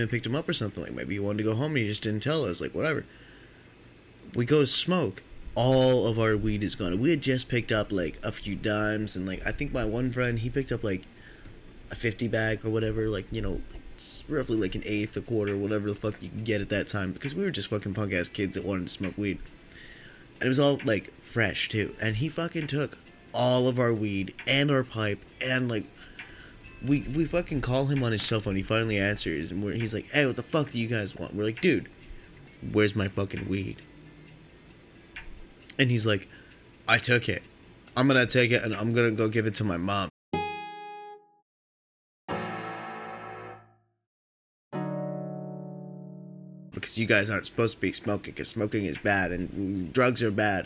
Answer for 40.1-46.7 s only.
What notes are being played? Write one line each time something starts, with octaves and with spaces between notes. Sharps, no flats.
G#4
A#1 A2 E3 F#3
D3 F#3 D#4